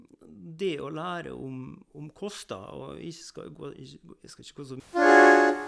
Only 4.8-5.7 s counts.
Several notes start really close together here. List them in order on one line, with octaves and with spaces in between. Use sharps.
F4 D4 C#5 G#4 F#4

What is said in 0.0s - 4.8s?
Det å lære om, om kost og Jeg skal, gå, jeg skal, ikke gå så